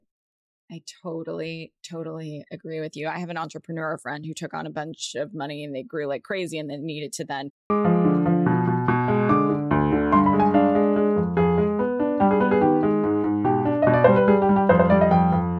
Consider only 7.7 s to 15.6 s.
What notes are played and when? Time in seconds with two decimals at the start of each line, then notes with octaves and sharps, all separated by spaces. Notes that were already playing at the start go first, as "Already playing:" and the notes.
Already playing: G#3 D6
7.85 F3
8.04 D3
8.26 F3
8.46 B2
8.67 B2
8.88 B2
9.08 G#3
9.29 D3 D6
9.50 D3
9.71 D2
9.92 D3
10.12 G2 C6
10.26 B5
10.33 G#3
10.40 G#5
10.54 D4 F5
10.75 G#3
10.96 G#3
11.16 F2
11.37 F2 G#4
11.58 G#3
11.79 B3
12.00 D4
12.20 G3 G4
12.31 G#4
12.40 B3 B4
12.51 G#4
12.61 D#3 G4
12.83 G#3
13.04 G#2
13.24 G#2
13.44 B2 G4
13.65 D4
13.82 B2 D#5
13.93 D5
14.04 G3 C5
14.16 B4
14.28 G3 G#4
14.42 G4
14.49 G3
14.56 G4
14.69 F2 C5
14.79 C5
14.90 G3 D5
15.01 D#5
15.11 F2 G5
15.32 F2